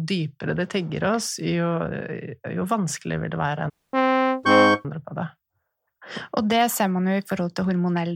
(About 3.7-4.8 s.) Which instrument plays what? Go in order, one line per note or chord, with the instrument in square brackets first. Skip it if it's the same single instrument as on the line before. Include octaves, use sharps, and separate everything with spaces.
[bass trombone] C4
[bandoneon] G#2 C#6 G6 [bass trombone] C4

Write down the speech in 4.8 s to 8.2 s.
endre på det. Og det ser man jo i forhold til hormonell